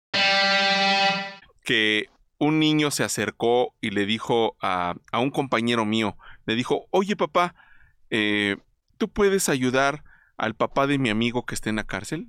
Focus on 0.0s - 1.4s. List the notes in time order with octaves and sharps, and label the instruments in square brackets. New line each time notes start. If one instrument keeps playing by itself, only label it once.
[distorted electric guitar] G3